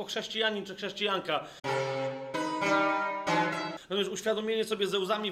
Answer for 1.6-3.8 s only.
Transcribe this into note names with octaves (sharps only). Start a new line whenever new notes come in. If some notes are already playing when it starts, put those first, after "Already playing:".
C3 A4
D#4 B4
G3 D#4
E3 F#3 D#4
E5